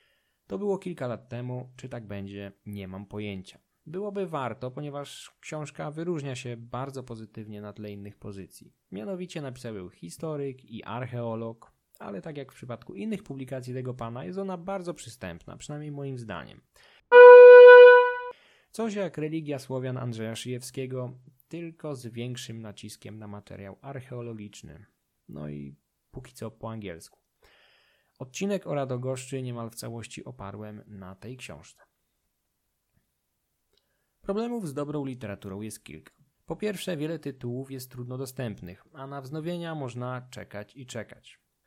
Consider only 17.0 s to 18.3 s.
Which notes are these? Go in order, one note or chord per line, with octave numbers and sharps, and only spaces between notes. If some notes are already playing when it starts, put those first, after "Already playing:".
B4